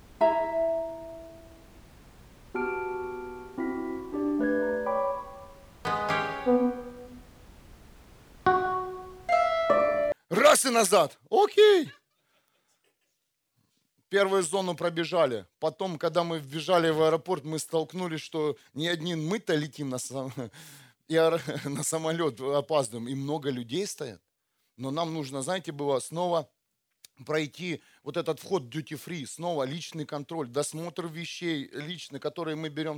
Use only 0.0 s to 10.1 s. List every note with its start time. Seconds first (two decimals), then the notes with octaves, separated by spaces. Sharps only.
0.21 E4 E5 A#5
2.54 B3 F#4 G4 A5 F6 D7
3.58 C4 E4 F#4 B6
4.12 D4 G4 D5
4.39 A3 B4 D5 G#6
4.59 A3 A#5
4.86 C#5 G5 B5 C#6 D6
5.85 G#3 B3
6.09 C#4 G4 C#5
6.46 B3
8.46 F#4
9.29 E5 F5
9.70 D5